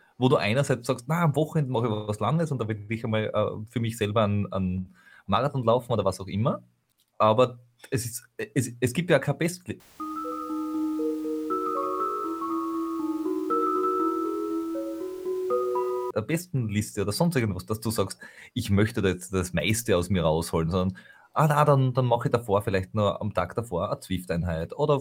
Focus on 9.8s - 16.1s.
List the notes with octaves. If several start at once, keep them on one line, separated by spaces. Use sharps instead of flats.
D#4 D#6
E6
B4
D#6
D#4
D#4
A#4
A#4
F#4 E6
D#6
C#5 C#6
D#6
G#4 E6
E4
C#6
E4 D#6
E4
D#4
F#4
A#4 E6
E6
D#6
F#4
E6
E4 E6
G#4
E4
C#5
F#4
F#4
B4 D#6
F#4 B5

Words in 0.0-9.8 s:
wo du einerseits sagst, na, am Wochenende mache ich was Langes und da will ich einmal äh, für mich selber einen, Marathon laufen oder was auch immer. Aber es, ist, es, es gibt ja keine Best,